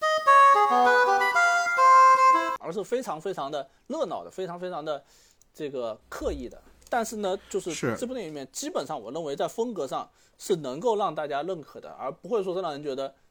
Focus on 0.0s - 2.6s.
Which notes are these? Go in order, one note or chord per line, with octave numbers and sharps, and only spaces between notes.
D#5
C#5
G#4
B3
B4
G4
B5
F5
C5
C5
E4